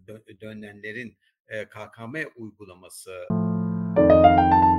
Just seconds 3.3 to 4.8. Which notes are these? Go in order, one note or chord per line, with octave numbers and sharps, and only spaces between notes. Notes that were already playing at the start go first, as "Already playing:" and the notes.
Already playing: A2 F3
F2 D#3 D5
D#5
F5
G5
A5
A5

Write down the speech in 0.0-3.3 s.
dönenlerin e, KKM uygulaması